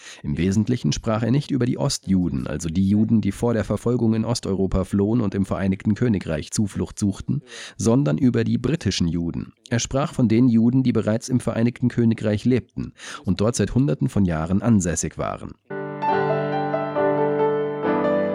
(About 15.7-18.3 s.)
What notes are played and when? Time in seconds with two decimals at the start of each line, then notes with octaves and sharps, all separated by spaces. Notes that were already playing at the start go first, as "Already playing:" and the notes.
Already playing: D3 G3 D4
16.02 A5
16.08 D3 G3 D4 G5
16.30 E5
16.52 G5
16.73 E5
16.95 D3 G3 D4 D5
17.17 A4
17.39 A4
17.83 G2 E3 B3 D4 A4
18.04 D5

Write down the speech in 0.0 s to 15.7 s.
Im Wesentlichen sprach er nicht über die Ostjuden, also die Juden, die vor der Verfolgung in Osteuropa flohen und im Vereinigten Königreich Zuflucht suchten, sondern über die britischen Juden. Er sprach von den Juden, die bereits im Vereinigten Königreich lebten und dort seit Hunderten von Jahren ansässig waren.